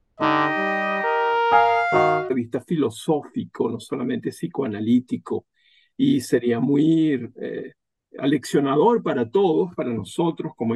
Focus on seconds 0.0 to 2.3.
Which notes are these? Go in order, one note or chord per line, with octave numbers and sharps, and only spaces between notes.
D3 D#4 G4 D#5
G3
A#4
F5 G#5 D#6
D#3 F#4 D#5 F#5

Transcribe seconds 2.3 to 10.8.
de vista filosófico, no solamente psicoanalítico, y sería muy eh, aleccionador para todos, para nosotros como